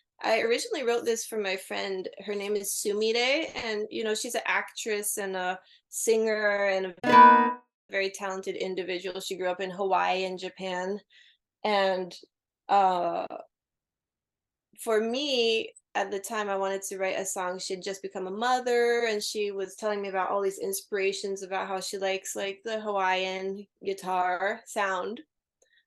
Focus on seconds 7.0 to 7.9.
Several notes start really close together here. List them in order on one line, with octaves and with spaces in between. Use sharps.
B3 D#4 B4 A#3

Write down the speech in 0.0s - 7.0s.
I originally wrote this for my friend. Her name is Sumire, and you know she's an actress and a singer and a